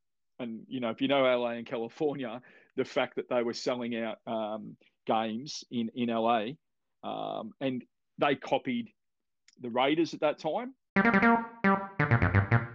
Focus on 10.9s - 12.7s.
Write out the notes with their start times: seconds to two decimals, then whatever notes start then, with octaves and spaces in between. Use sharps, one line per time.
10.96 G3
11.05 A#3
11.13 G3
11.22 A#3
11.64 G3
11.99 D3
12.11 A#2
12.22 F2
12.34 G2
12.51 A#2